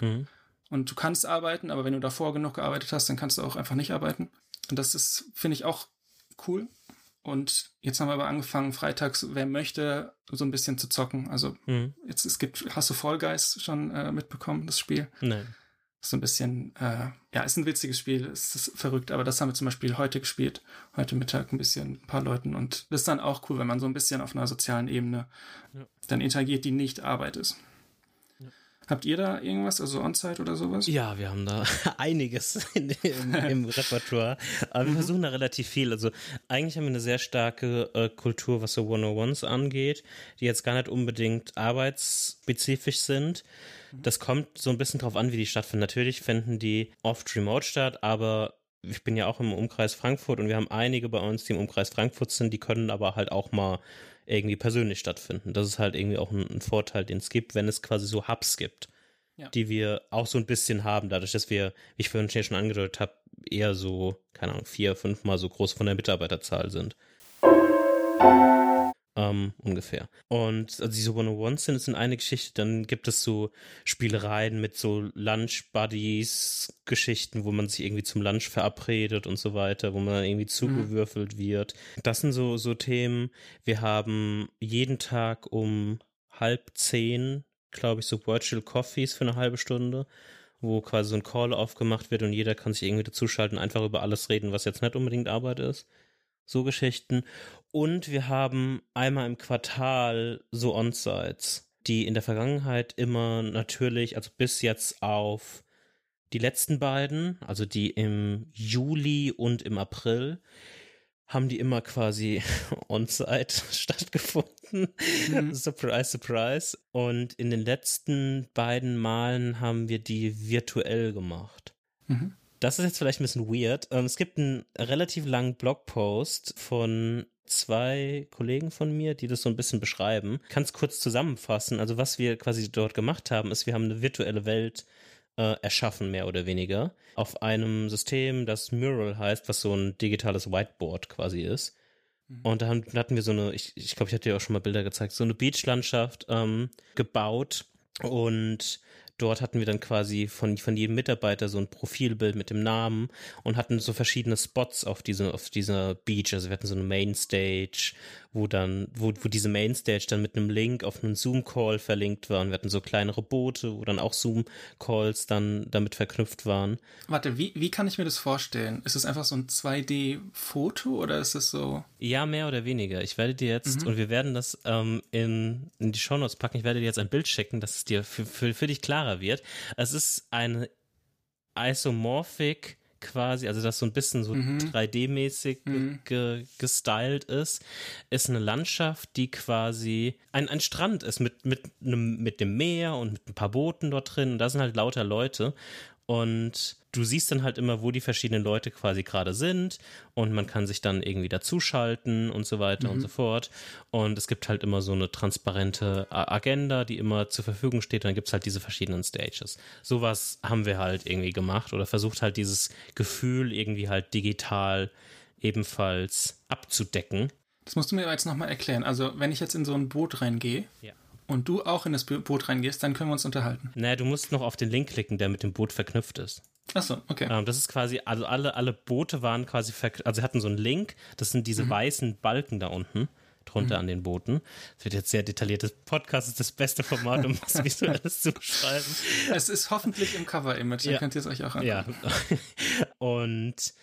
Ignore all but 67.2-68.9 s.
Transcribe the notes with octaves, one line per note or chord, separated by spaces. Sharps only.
D#4 E4 C5 C#5
C4 F#4 E5 F#5 A5